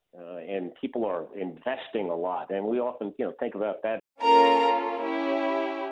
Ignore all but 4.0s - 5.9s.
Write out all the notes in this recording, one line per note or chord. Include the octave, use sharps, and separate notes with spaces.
A#3 C#4 F4 A4 A#4 A#5
C#4 E4 G4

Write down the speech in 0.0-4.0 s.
uh, and people are investing a lot, and we often you know think about that